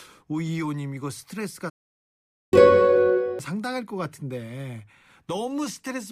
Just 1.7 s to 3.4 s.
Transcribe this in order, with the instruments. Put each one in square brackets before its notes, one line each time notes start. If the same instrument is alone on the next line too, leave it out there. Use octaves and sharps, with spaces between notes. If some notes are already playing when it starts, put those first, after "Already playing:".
[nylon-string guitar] F#4 B4 C#5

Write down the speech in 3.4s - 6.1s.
상당할 것 같은데 너무 스트레스